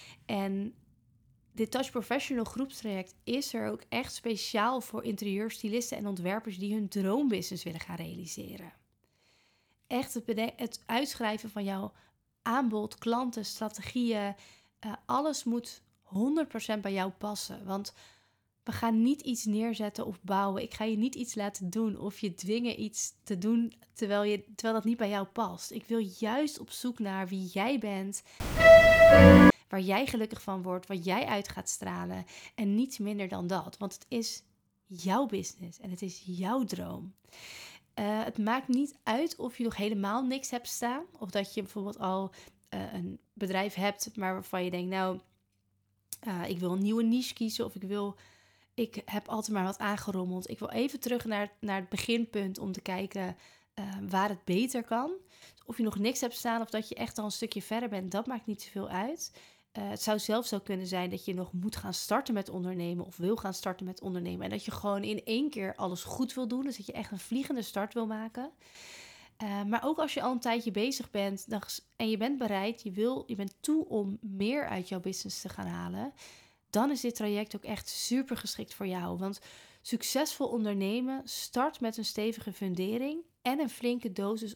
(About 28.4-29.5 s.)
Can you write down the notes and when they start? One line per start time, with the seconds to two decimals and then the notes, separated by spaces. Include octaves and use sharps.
28.56 E5
29.11 F2 F#3 B3 D4 B4 C#5